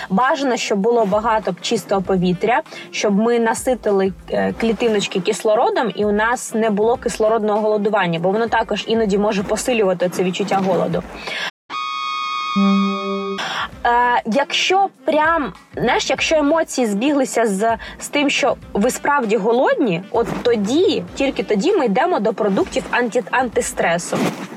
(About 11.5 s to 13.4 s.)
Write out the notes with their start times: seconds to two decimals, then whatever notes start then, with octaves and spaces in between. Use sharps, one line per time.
11.70 C#6 D#6
12.56 G3